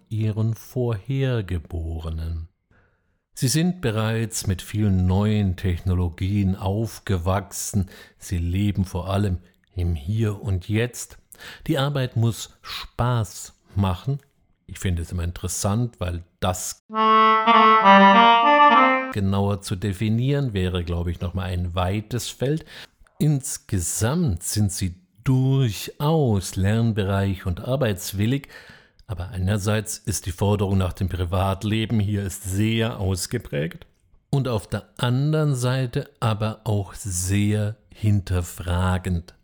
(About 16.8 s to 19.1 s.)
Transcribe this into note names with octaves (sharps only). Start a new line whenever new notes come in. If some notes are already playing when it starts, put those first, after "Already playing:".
A3
A#3
A3
G3
G3
A#3
D4
D4
A#3
C4